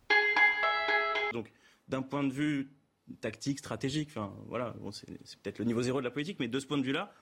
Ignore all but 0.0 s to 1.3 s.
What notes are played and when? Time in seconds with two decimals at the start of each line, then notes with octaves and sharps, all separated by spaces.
0.10 G#4
0.36 G#4
0.63 E5
0.88 G#4
1.15 G#4